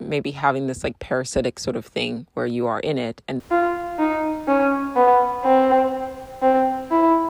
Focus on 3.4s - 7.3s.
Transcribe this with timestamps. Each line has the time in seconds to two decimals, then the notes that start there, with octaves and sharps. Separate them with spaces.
3.51 F4
3.99 D#4
4.48 C#4
4.96 B3
5.45 C4
6.42 C4
6.91 E4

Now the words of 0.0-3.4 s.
maybe having this like parasitic sort of thing where you are in it and